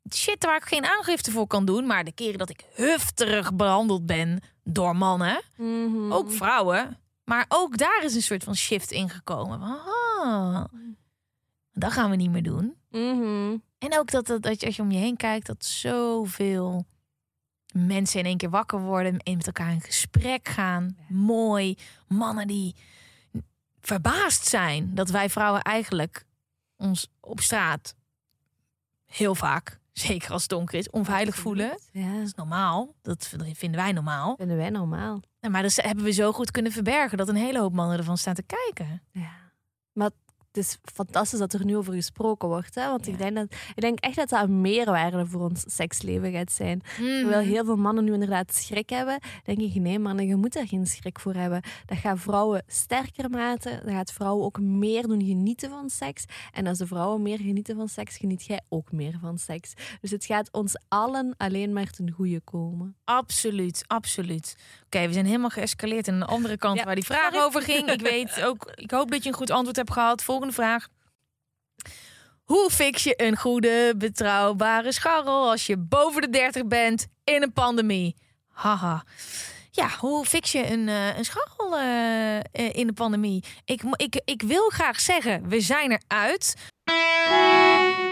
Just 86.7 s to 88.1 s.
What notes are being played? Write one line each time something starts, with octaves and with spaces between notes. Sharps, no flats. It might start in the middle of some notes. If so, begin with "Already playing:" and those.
E4
F#4 G#5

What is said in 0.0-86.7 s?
Shit waar ik geen aangifte voor kan doen, maar de keren dat ik hufterig behandeld ben door mannen, Mhm. ook vrouwen. Maar ook daar is een soort van shift ingekomen. Ah, dat gaan we niet meer doen. Mhm. En ook dat, dat, dat je als je om je heen kijkt, dat zoveel mensen in één keer wakker worden en met elkaar in gesprek gaan. Mooi. Mannen die verbaasd zijn dat wij vrouwen eigenlijk ons op straat heel vaak, zeker als het donker is, onveilig voelen. Ja, Dat is normaal. Dat vinden wij normaal. vinden wij normaal. Maar dat hebben we zo goed kunnen verbergen dat een hele hoop mannen ervan staan te kijken. Ja. Maar het is fantastisch dat er nu over gesproken wordt. Hè? Want Ja. ik, denk dat, ik denk echt dat dat een meerwaarde voor ons seksleven gaat zijn. Terwijl heel veel mannen nu inderdaad schrik hebben, denk ik, nee mannen, je moet daar geen schrik voor hebben. Dat gaat vrouwen sterker maken. Dat gaat vrouwen ook meer doen genieten van seks. En als de vrouwen meer genieten van seks, geniet jij ook meer van seks. Dus het gaat ons allen alleen maar ten goede komen. Absoluut, absoluut. Oké, we zijn helemaal geëscaleerd aan de andere kant Ja, waar die vraag sorry. over ging. Ik weet ook, ik hoop dat je een goed antwoord hebt gehad. Volgende vraag. Hoe fix je een goede, betrouwbare scharrel als je boven de 30 bent in een pandemie? Haha. Ja, hoe fix je een, eh, een scharrel eh, eh, in de pandemie? Ik, ik, ik wil graag zeggen, we zijn eruit.